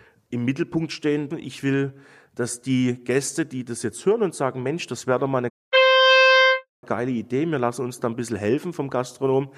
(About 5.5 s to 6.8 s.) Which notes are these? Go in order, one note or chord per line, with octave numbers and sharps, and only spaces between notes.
C5